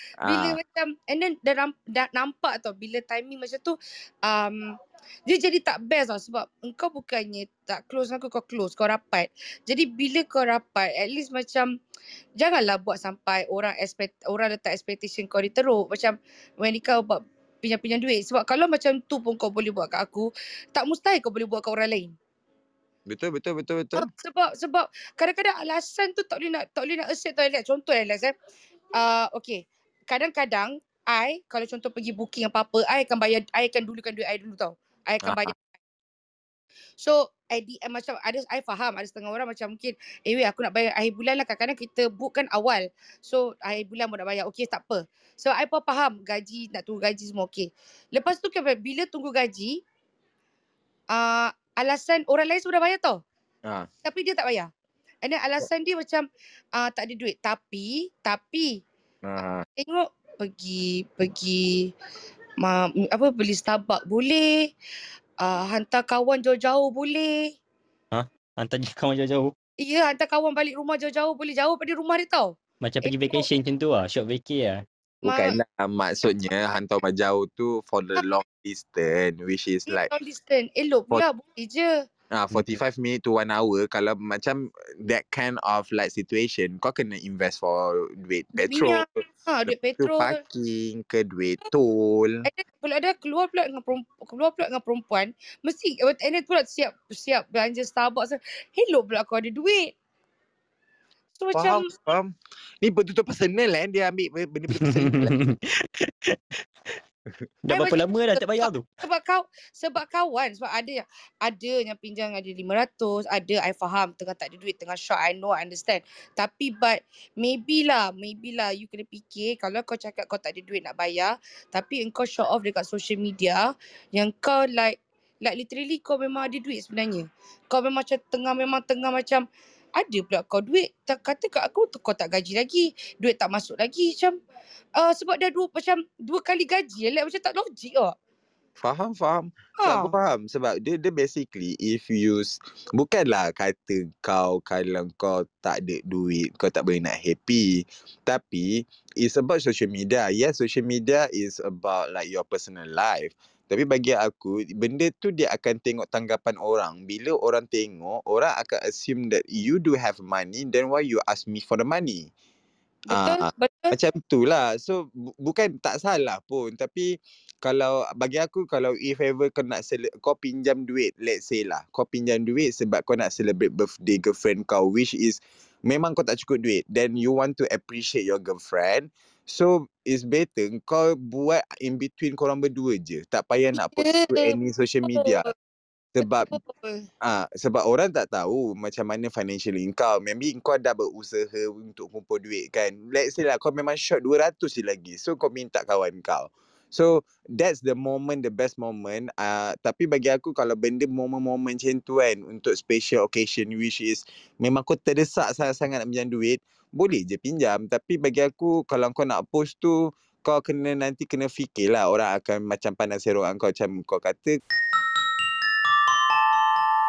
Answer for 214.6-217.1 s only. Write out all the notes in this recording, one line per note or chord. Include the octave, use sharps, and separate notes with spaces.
A#6
E6
E6
F7
A6
D6
C6
A5
C6
A5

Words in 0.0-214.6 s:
Bila Ah. macam and then dah, dah nampak tau bila timing macam tu um, dia jadi tak best tau sebab engkau bukannya tak close dengan aku kau close kau rapat. Jadi bila kau rapat at least macam janganlah buat sampai orang expect orang letak expectation kau diteruk macam when kau buat pinjam-pinjam duit sebab kalau macam tu pun kau boleh buat kat aku tak mustahil kau boleh buat kat orang lain. Betul betul betul betul. Ah, sebab sebab kadang-kadang alasan tu tak boleh nak tak boleh nak accept tau Alex. Contoh Alex eh. Uh, okay. Kadang-kadang I kalau contoh pergi booking apa-apa, I akan bayar I akan dulukan duit I dulu tau. I akan Aha. bayar. So at the end macam ada I faham ada setengah orang macam mungkin eh weh aku nak bayar akhir bulan lah kadang-kadang kita book kan awal. So akhir bulan mau nak bayar. Okay tak apa. So I pun faham gaji nak tunggu gaji semua okay. Lepas tu bila tunggu gaji uh, alasan orang lain sudah bayar tau. Ah. Tapi dia tak bayar. And then alasan dia macam uh, tak ada duit. Tapi, tapi Ah. tengok pergi pergi ma, apa beli Starbucks boleh. Uh, hantar kawan jauh-jauh boleh. Hantar je kawan jauh-jauh. Ya, hantar kawan balik rumah jauh-jauh boleh. Jauh pada rumah dia tau. Macam pergi Elok. vacation macam tu lah. Short vacay lah. Bukanlah maksudnya hantar jauh tu for the long distance which is Dia like long distance. Elok For- pula boleh je. Ah, 45 minit to 1 hour kalau macam that kind of like situation kau kena invest for duit petrol. Ha, duit petrol. parking ke duit tol. Then pula ada keluar pula dengan perempuan, keluar pula dengan perempuan, mesti and then pula siap siap belanja Starbucks. Hello pula kau ada duit. So Faham, macam faham. Ni betul-betul personal eh dia ambil benda-benda personal. Dah berapa lama dah tak bayar tu? sebab kau sebab kawan sebab ada yang ada yang pinjam ada 500 ada I faham tengah tak ada duit tengah short I know I understand tapi but maybe lah maybe lah you kena fikir kalau kau cakap kau tak ada duit nak bayar tapi engkau show off dekat social media yang kau like like literally kau memang ada duit sebenarnya kau memang macam tengah memang tengah macam ada pula kau duit tak kata kat aku tu kau tak gaji lagi duit tak masuk lagi macam uh, sebab dah dua macam dua kali gaji like, macam tak logik ah Faham, faham. So, aku ha. faham sebab dia dia basically if you bukanlah kata kau kalau kau tak ada duit kau tak boleh nak happy tapi it's about social media. Yes, social media is about like your personal life. Tapi bagi aku benda tu dia akan tengok tanggapan orang. Bila orang tengok, orang akan assume that you do have money then why you ask me for the money? Betul, Ah, betul. macam tu lah. So bu- bukan tak salah pun tapi kalau bagi aku kalau if ever kau nak cele- kau pinjam duit let's say lah kau pinjam duit sebab kau nak celebrate birthday girlfriend kau which is memang kau tak cukup duit then you want to appreciate your girlfriend so it's better kau buat in between korang berdua je tak payah nak post to Ya, any social media sebab. Ah, sebab orang tak tahu macam mana financial kau. Maybe kau dah berusaha untuk kumpul duit kan. Let's say lah kau memang short 200 je lagi. So kau minta kawan kau. So that's the moment, the best moment. Uh, tapi bagi aku kalau benda momen-momen macam tu kan untuk special occasion which is memang kau terdesak sangat-sangat nak pinjam duit, boleh je pinjam. Tapi bagi aku kalau kau nak post tu kau kena nanti kena fikir lah orang akan macam pandang serokan kau macam kau kata